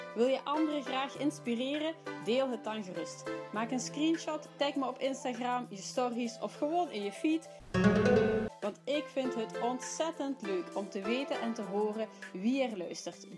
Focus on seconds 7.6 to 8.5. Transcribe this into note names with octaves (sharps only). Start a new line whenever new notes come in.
F#3
G#3
A3
B3
A3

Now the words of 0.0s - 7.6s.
Wil je anderen graag inspireren? Deel het dan gerust. Maak een screenshot, tag me op Instagram, je stories of gewoon in je feed.